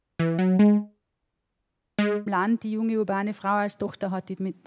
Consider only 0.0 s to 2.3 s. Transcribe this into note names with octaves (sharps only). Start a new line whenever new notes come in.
E3
F#3
G#3
G#3